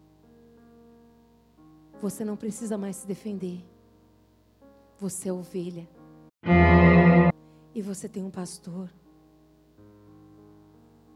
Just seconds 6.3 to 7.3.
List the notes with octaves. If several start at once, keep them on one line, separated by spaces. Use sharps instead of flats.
E2 F3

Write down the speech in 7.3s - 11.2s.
e você tem um pastor.